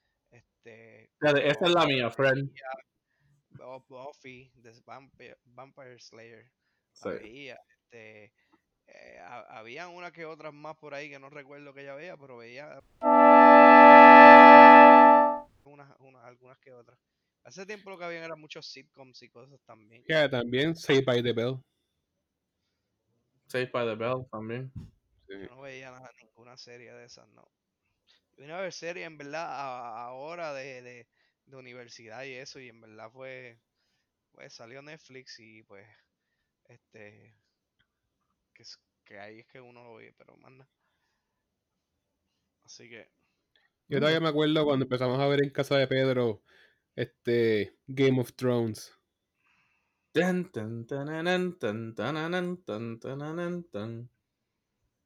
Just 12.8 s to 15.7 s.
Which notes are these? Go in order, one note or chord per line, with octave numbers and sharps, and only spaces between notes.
B3 D4 D5 E5 G#5 A5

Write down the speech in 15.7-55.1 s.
unas, unas, algunas que otras. Hace tiempo lo que habían eran muchos sitcoms y cosas también. Ya, también Saved by the Bell. Saved by the Bell también. Yo no veía nada, ninguna serie de esas, no. Yo vine a ver series en verdad a- ahora de, de, de universidad y eso, y en verdad fue, pues salió Netflix y pues, este, que, ahí es que uno lo ve, pero manda. Así que, Yo todavía me acuerdo cuando empezamos a ver en casa de Pedro este Game of Thrones. Tan, tan, tananan, tan, tananan, tan, tananan, tan.